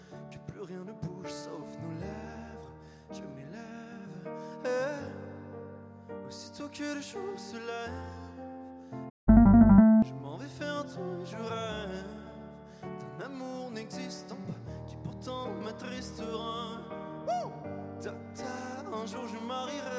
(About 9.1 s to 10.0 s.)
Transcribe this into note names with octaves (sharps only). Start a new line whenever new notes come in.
G1 A3
A#3
G1 G3
A#3
G1 A3
G3
A3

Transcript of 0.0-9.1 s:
que plus rien ne bouge sauf nos lèvres. Je m'élève, eh. aussitôt que les jours se lèvent,